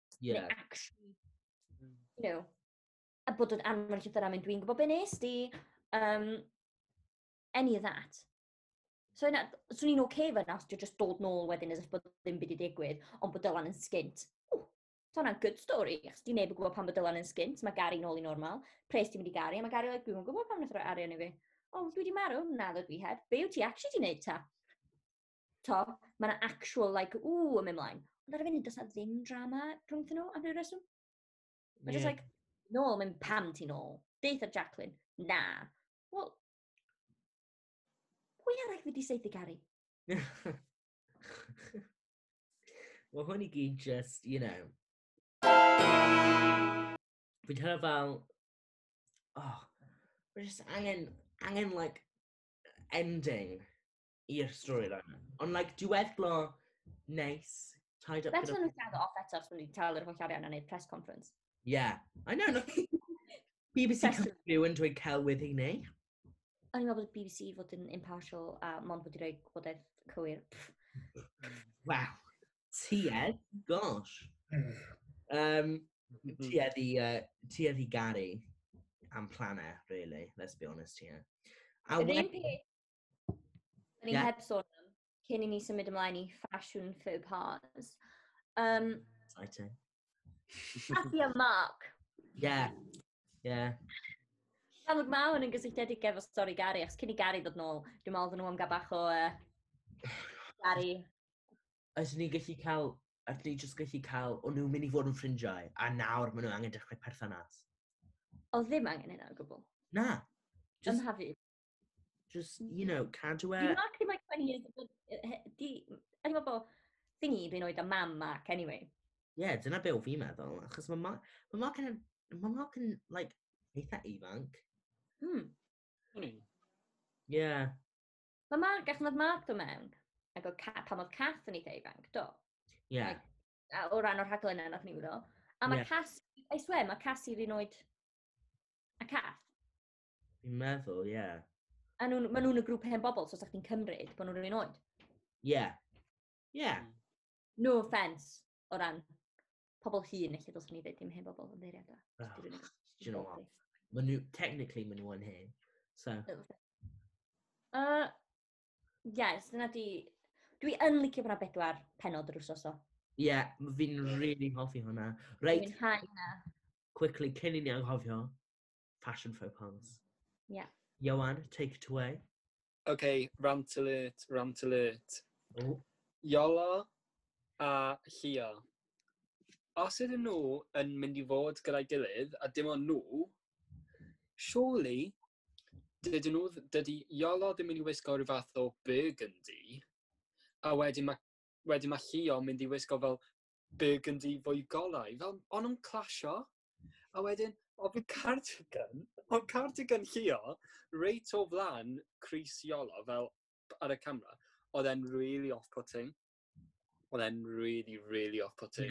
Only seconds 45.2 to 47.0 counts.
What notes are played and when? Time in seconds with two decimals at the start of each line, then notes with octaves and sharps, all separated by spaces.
45.43 E4 G4 C5 E5 F5 A5
45.78 A#2 E3 G#3 B4 D#5